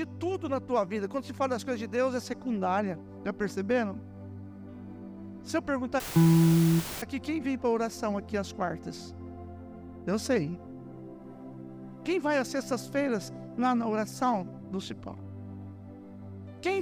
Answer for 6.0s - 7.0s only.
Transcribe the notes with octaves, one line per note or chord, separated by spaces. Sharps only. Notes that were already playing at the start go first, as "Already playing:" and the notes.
E3